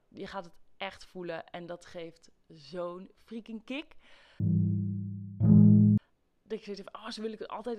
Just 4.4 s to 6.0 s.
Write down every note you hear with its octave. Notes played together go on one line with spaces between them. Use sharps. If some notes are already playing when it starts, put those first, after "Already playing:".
Already playing: G#2 E3 G3
A2 E3 G#3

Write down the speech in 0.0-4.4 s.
Je gaat het echt voelen en dat geeft zo'n freaking kick.